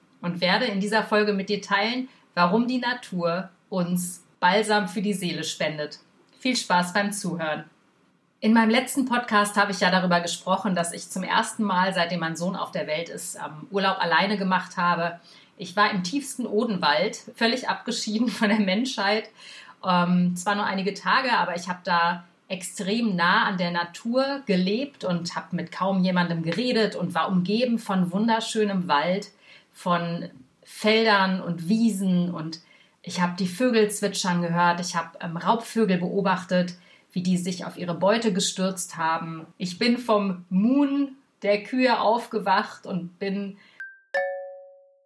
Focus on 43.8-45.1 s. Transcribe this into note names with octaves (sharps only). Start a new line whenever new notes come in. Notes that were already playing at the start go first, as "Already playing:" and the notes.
Already playing: G6
C#5 F#5 A6